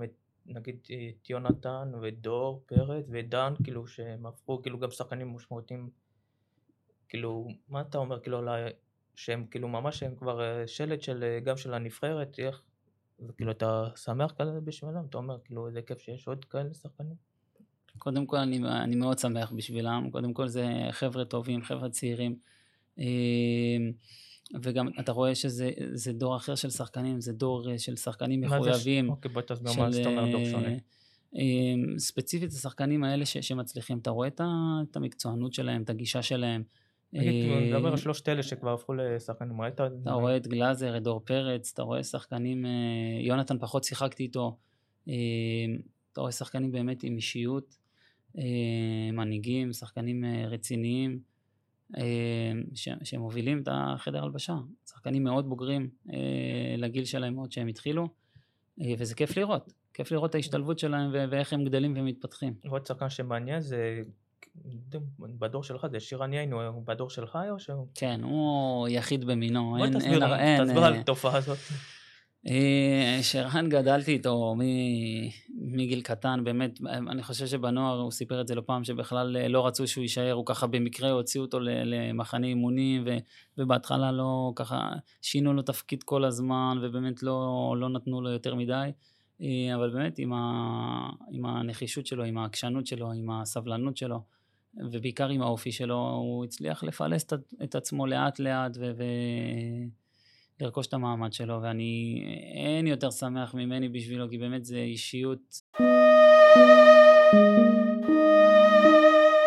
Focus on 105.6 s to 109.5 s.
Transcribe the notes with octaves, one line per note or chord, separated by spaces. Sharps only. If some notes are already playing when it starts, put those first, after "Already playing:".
B3 D#5
B3
G#3
A#3
D#4 D#5
D#4